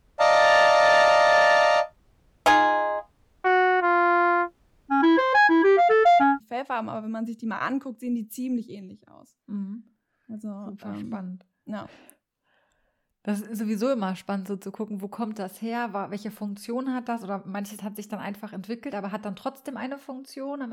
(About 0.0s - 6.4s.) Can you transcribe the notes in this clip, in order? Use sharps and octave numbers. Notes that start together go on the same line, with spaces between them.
D5 D#5 F5 A5 A#5
D#4 F4 G#4
F#4
F4
C#4
E4
C5
G#5
E4
G4
F5
A4
F5
C#4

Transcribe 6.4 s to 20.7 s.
Fellfarben, aber wenn man sich die mal anguckt, sehen die ziemlich ähnlich aus. Mhm. Also super ähm, spannend. Ja. Das ist sowieso immer spannend, so zu gucken, wo kommt das her, welche Funktion hat das oder manches hat sich dann einfach entwickelt, aber hat dann trotzdem eine Funktion am